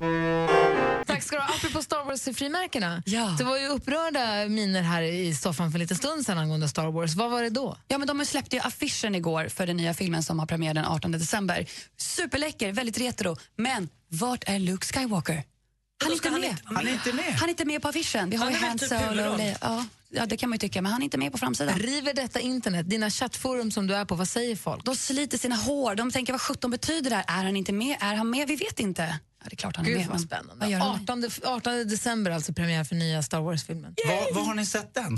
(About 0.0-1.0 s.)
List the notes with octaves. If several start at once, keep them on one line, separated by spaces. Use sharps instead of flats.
E3
D#3 F3 G4
A#2 D3 C4 G#4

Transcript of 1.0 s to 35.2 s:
Tack ska du ha. Apropå Star Wars-frimärkena. Ja. Det var ju upprörda miner här i soffan för en liten stund sedan angående Star Wars. Vad var det då? Ja, men de släppte ju affischen igår för den nya filmen som har premiär den 18 december. Superläcker, väldigt retro. Men vart är Luke Skywalker? Han är han med. inte vara Han är inte med. Han är inte med på affischen. Vi har Han ju är Han typ Solo. Ja, ja, det kan man ju tycka, men han är inte med på framsidan. River detta internet, dina chattforum som du är på, vad säger folk? De sliter sina hår. De tänker vad 17 betyder det här? Är han inte med? Är han med? Vi vet inte. Ja, det är klart han är Gud med. vad spännande. Vad gör han? 18, 18 december alltså premiär för nya Star Wars-filmen. Vad, har ni sett den?